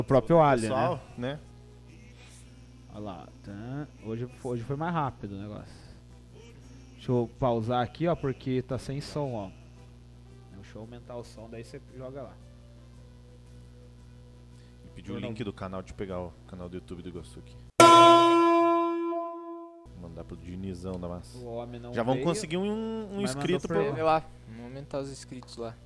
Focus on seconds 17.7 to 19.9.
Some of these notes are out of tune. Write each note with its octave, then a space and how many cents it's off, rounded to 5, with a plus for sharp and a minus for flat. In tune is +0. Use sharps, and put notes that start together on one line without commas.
E4 +45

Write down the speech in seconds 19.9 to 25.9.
Mandar pro Dinizão da massa. O homem não Já vamos veio, conseguir um, um inscrito pra Vê lá, vamos aumentar os inscritos lá.